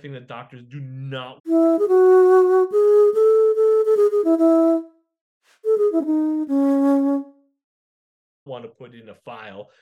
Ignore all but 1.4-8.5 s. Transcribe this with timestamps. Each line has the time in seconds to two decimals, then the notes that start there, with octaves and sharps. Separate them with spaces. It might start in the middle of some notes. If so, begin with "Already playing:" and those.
1.47 E4
1.79 G#4
1.88 F#4
2.72 G#4
3.14 A4
3.56 A4
3.85 A4
3.97 G#4
4.11 G#4
4.25 E4
4.38 E4
5.65 A4
5.78 G#4
5.92 E4
6.01 C#4
6.05 D#4
6.48 C#4